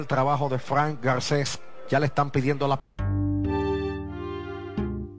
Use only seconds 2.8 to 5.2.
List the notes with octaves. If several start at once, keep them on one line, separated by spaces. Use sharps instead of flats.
G1 G2
D#2 G4 A5
F4 G4
C#2 B2 G#3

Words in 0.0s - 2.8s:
el trabajo de Frank Garcés. Ya le están pidiendo la